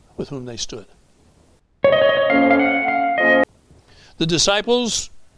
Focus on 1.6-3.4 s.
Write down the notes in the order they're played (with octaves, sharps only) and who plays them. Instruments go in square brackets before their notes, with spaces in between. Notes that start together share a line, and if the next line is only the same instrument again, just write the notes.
[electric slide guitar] C#5
D#5
C#5
D#5
C#5
[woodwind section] F2 F3 A#3 C#4 [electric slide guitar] F5
[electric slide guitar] F5
F#5
F5
[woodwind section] F2 F3 A#3 C#4 [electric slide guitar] D#5